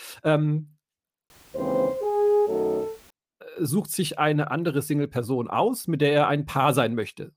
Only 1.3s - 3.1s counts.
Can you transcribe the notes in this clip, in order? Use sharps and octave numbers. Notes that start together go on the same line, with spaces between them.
D#2 C#3 E3 G#3 C4 C5
G#4
F#2 D#3 F#3 A3 A4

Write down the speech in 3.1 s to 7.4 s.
sucht sich eine andere Single-Person aus, mit der er ein Paar sein möchte.